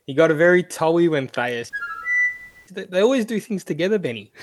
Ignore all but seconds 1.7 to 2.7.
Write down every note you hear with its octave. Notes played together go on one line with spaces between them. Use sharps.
G#6
F6
E6
F6
B6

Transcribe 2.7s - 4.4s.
They, they always do things together, Benny.